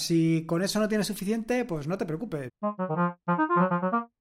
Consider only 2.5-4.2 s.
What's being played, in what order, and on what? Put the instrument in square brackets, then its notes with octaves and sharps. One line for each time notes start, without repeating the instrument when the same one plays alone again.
[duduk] G#3
F#3
D#3
F3
F3
D#4
F4
F3
F#3
F3
F#3
A#3